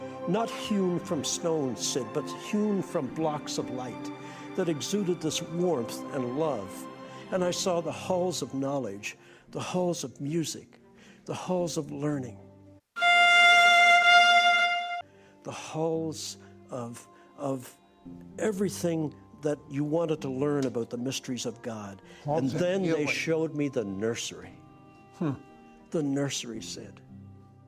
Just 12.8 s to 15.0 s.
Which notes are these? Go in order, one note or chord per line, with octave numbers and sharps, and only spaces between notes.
F5
F5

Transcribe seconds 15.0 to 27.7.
the halls of, of everything that you wanted to learn about the mysteries of God. Halls and then they showed me the nursery. Hmm. The nursery Sid.